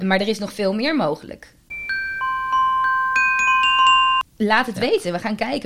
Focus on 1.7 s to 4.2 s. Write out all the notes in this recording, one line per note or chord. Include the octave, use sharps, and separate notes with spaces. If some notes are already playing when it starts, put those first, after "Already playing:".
Already playing: D7
G6
C6
C6
G6
G6 D#7
D#7
C6
F7
C6
F7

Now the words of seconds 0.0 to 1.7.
Maar er is nog veel meer mogelijk.